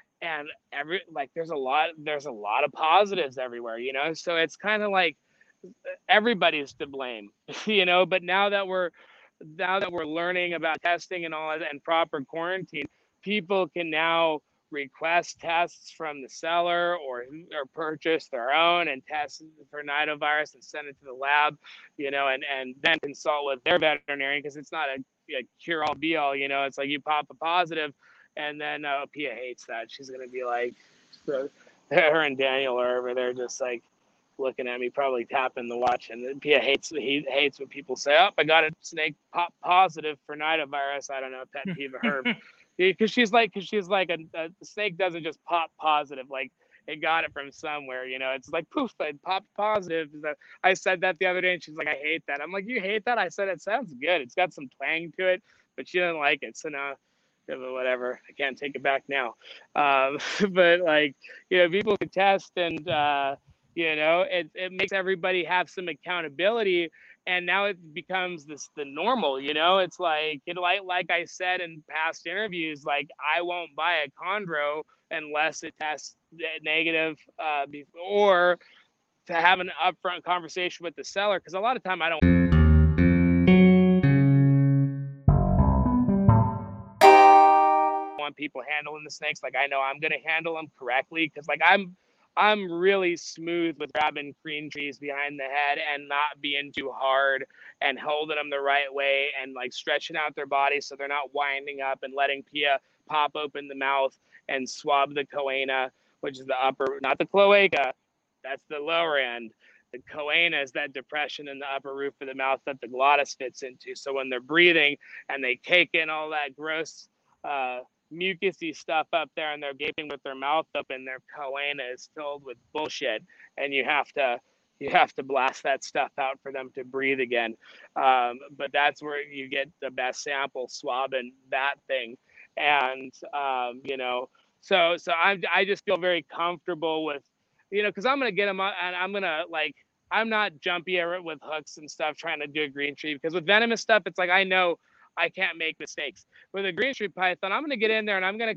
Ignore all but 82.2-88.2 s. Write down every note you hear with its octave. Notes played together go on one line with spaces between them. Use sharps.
F2
D#2
F2
F#3
C#3
F#1
C2
B3
G3
A2
D#4 G4 C5